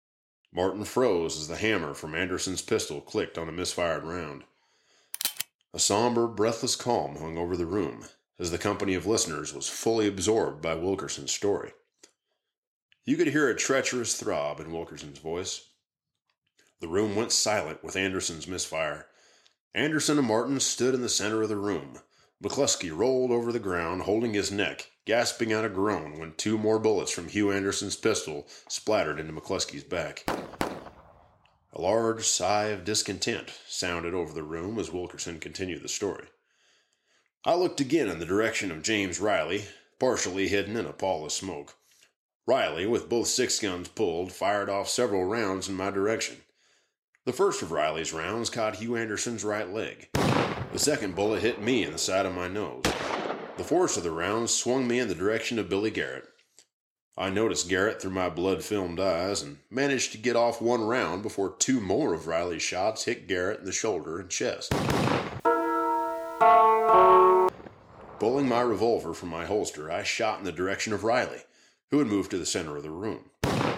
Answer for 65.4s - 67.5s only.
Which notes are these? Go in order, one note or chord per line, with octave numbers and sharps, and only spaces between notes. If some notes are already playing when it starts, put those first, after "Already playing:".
E4 A#4
A3 F5
F#3 A3